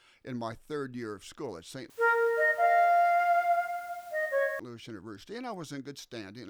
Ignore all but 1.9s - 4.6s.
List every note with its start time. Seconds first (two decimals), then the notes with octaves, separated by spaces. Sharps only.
1.99 A#4
2.38 D#5
2.58 F5
4.12 D#5
4.31 C#5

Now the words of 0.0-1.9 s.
in my third year of school at St.